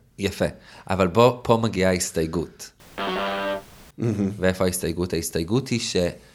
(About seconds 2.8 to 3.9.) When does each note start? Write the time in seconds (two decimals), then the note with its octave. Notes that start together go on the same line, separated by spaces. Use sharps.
2.99 G2
3.07 F#3
3.16 G2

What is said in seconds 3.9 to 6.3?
Mm-hmm. ואיפה ההסתייגות? ההסתייגות היא